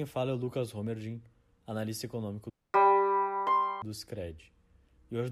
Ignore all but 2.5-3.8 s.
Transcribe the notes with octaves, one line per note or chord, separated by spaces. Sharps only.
G3
C6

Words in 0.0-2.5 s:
fala é o Lucas Romerdin, analista econômico